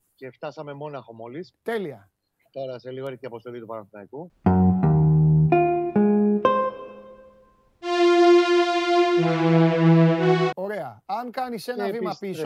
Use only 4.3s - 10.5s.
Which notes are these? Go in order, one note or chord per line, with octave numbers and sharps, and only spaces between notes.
F#2
D#2
F4
G#3
C5
F4
E3
F#4